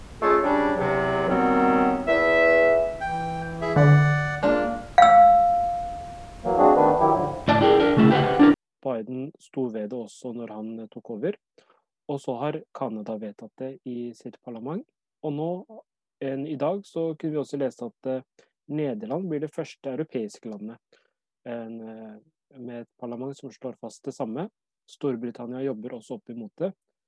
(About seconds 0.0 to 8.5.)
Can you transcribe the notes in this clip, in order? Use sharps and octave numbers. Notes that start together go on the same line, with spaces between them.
G#3 A3 C#4 F4 G#4 A4
C#3 G3 C#4 D4
E2 C3 F#3
D#2 D#3 F#3 G3 B3 C4
E2 E5
E3 G5
E4 G#4 E5
D3 D5 F#5
G#3 A#3 D4 F4
F5 E6
E3 F#3 A#3
G#3 C4 D4 F#4 G#4
D#3 A3 B3 D4 B4
D#3 F#3 E4 G4
G#2 D3 F3
A2 D5 A5
E4 G4 G#4 A#4
D4 A#4
C#3 A3 E4
G4 B4 C5 F#5
D4 E4 A#4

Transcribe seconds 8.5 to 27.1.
Biden sto ved det også når han tok over. Og så har Canada vedtatt det i sitt parlament. Og nå, en, i dag, så kunne vi også lese at uh, Nederland blir det første europeiske landet en, uh, med et parlament som slår fast det samme. Storbritannia jobber også opp imot det.